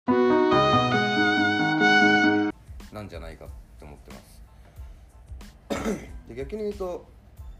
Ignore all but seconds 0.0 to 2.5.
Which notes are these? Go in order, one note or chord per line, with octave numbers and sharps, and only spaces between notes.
B3 F#4
D#4
C#2 D#5
B2
G#3 F#5
G#2
G#2
D#3
G#3 F#5
G#2
G#2